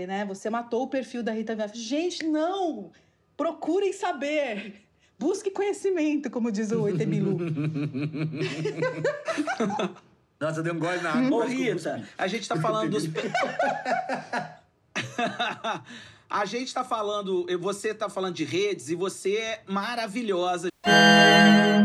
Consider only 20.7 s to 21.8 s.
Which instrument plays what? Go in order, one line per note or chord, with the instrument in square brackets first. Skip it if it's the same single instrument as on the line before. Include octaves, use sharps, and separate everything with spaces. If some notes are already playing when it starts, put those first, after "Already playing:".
[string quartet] E3 F5 G6 [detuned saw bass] G#3